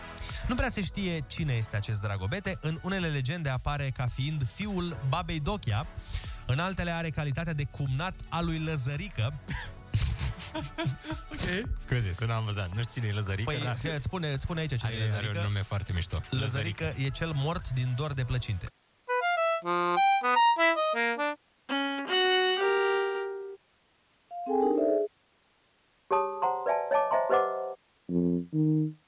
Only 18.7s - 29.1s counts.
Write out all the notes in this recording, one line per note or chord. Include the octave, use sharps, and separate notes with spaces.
B4
F5
E5
F3
G5
B3
A#5
E4
D#5
A#3
D4
C#4
F#4 F#5
G4 A#4
F5
C4 G#4 A4 G5 G#5
D4 D#4 G4 A#4
D#4 A4 C5 D5 E5
G#4
G4 G#4 C#5 A5 D#6
C5 F#5 A#5 C6
B4 D5 E5 G#5 A5
C#5 D#5 G#5 A5 D6
C5 D#5 E5 G#5 A#5 C6
G4 B4 C5 D#5 F#5 D6
F2
D#3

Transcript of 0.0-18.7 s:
Nu prea se știe cine este acest Dragobete. În unele legende apare ca fiind fiul babei Dochia, în altele are calitatea de cumnat al lui Lăzărică. ok. Scuze, sună amuzant. Nu știu cine e Lăzărică, Păi, dar... îți spune, îți spune aici cine Are, e are Lăzărică. un nume foarte mișto. Lăzărică e cel mort din dor de plăcinte.